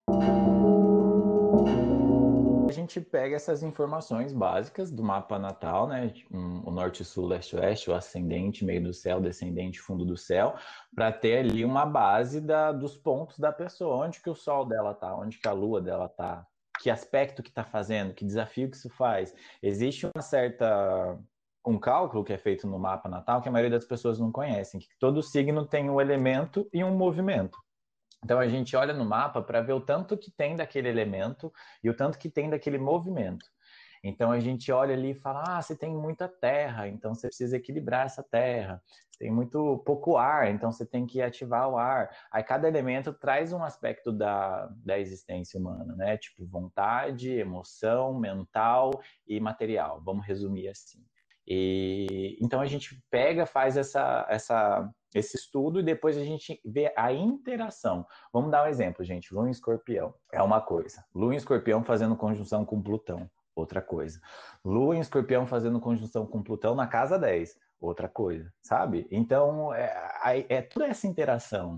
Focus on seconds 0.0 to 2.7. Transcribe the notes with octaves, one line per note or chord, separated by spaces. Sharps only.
C2
C2
C2
G#3
G#3
G#3
G#3
G#3
C#2
B2
C#4
B2
B2
B2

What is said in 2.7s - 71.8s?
gente pega essas informações básicas do mapa natal, né? O norte, sul, leste, oeste, o ascendente, meio do céu, descendente, fundo do céu, para ter ali uma base da, dos pontos da pessoa, onde que o sol dela tá, onde que a lua dela tá, que aspecto que está fazendo, que desafio que isso faz. Existe uma certa um cálculo que é feito no mapa natal que a maioria das pessoas não conhecem, que todo signo tem um elemento e um movimento. Então a gente olha no mapa para ver o tanto que tem daquele elemento e o tanto que tem daquele movimento. Então a gente olha ali e fala: ah, você tem muita terra, então você precisa equilibrar essa terra. Tem muito pouco ar, então você tem que ativar o ar. Aí cada elemento traz um aspecto da, da existência humana, né? Tipo vontade, emoção, mental e material. Vamos resumir assim. E então a gente pega, faz essa, essa esse estudo e depois a gente vê a interação. Vamos dar um exemplo, gente. Lua em escorpião é uma coisa. Lua em escorpião fazendo conjunção com Plutão, outra coisa. Lua em escorpião fazendo conjunção com Plutão na casa 10, outra coisa, sabe? Então, é, é toda essa interação,